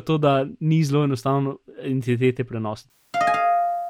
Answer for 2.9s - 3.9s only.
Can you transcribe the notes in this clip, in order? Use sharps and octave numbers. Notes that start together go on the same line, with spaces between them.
F5
D#5
G#5
F5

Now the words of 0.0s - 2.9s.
to, da ni zelo enostavno identitete prenositi.